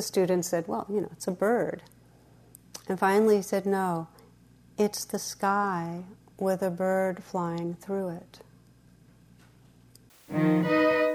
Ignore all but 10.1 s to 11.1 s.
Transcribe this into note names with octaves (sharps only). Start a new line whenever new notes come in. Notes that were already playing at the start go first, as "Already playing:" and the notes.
D#3 F3
D#4 B4 D#5